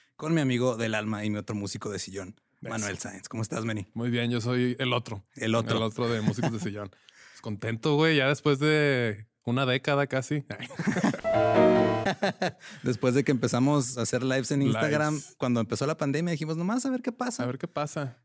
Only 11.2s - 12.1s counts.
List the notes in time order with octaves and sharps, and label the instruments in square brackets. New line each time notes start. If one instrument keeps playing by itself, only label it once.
[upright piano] E5
[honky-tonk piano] A2 [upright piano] D#5 F5
[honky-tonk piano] F#3 A#3 D#4
A2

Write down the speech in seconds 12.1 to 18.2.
Después de que empezamos a hacer lives en Instagram, Lives. cuando empezó la pandemia, dijimos nomás a ver qué pasa. A ver qué pasa.